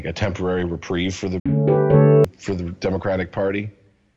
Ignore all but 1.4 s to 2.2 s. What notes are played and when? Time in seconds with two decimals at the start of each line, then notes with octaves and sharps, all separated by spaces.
1.46 D3 A3 C#4
1.68 G4 B4
1.90 D3 A3 A4 C#5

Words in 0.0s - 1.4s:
a temporary reprieve for the